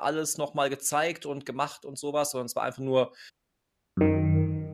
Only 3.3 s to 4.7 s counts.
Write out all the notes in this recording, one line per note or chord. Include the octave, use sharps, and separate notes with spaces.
F#2 D#3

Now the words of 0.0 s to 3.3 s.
alles nochmal gezeigt und gemacht und sowas. Sondern es war einfach nur,